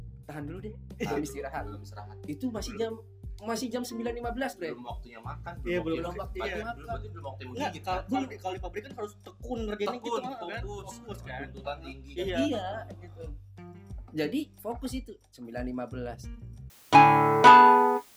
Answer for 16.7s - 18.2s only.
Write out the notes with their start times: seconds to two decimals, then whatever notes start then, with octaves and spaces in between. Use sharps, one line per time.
16.93 A2 D3 G#5
17.44 B3 G#4 A5